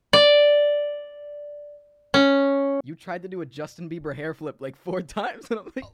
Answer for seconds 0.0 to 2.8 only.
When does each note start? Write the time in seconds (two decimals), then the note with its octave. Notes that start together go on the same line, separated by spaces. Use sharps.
0.13 D5
2.14 C#4